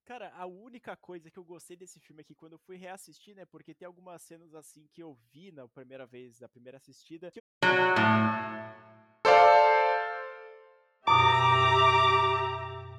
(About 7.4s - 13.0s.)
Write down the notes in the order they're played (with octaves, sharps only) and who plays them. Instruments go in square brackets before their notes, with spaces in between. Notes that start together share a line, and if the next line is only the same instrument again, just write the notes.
[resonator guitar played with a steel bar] F#3
A2
[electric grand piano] A4 C5 D5 F5
[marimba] F#2 B2 [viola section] G4 E5 A#5 [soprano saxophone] D6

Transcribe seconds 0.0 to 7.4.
Cara, a única coisa que eu gostei desse filme aqui quando eu fui reassistir, né? Porque tem algumas cenas assim que eu vi na primeira vez, da primeira assistida, que